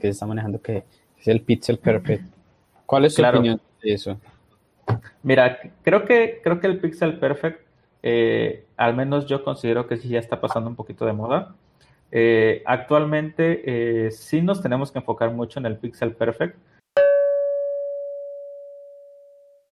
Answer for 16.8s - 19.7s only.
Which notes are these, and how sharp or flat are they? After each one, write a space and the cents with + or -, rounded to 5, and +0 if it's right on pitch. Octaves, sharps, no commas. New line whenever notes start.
C#5 +40